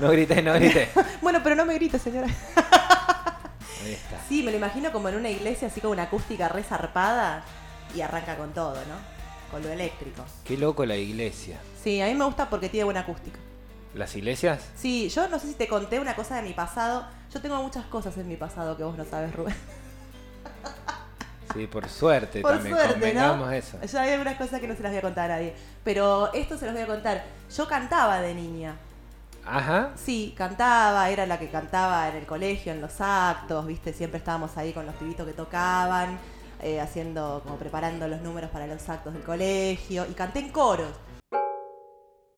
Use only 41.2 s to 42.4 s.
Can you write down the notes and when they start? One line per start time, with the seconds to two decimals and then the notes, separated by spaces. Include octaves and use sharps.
41.32 G4 G#4 A#4 B4 C#5 G#5